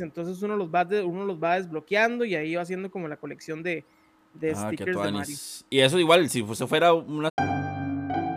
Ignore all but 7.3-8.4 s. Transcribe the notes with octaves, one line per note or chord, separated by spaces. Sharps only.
G1 G5
C#3
F#5
E3 G5